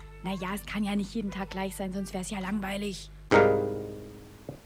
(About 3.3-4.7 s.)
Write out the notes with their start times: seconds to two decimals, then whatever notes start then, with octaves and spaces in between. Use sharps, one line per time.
3.31 C2 G#2 G3 D#4 A#4 F5